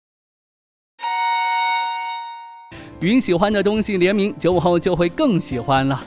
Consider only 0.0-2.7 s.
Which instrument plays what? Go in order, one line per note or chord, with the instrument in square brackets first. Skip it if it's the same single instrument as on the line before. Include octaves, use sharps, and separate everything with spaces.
[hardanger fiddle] F#5 A#5